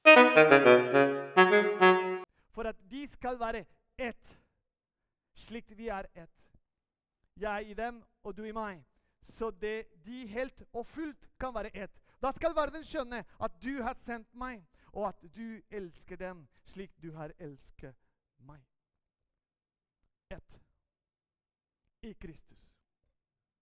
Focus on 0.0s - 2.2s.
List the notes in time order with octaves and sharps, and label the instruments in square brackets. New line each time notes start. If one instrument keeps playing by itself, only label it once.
[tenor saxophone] D#4
B3
D#3
C#3
B2
C#3
F#3
G#3
F#3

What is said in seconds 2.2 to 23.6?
for at de skal være ett, slik vi er ett. Jeg i dem og du i meg, så det de helt og fullt kan være ett. Da skal verden skjønne at du har sendt meg, og at du elsker dem slik du har elsket meg. Ett i Kristus.